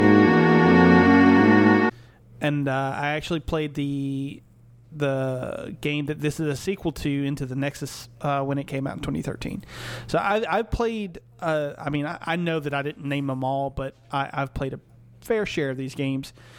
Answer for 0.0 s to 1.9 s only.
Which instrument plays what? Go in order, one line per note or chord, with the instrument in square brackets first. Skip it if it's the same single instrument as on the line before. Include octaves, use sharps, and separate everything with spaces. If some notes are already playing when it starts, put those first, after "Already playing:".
Already playing: [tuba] G#2 [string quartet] A#3 D4 F#4 A#4
[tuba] E2
F2
F#2
G#2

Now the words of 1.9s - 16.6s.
and uh, I actually played the the game that this is a sequel to into the Nexus uh, when it came out in 2013. So I, I played. Uh, I mean, I, I know that I didn't name them all, but I, I've played a fair share of these games.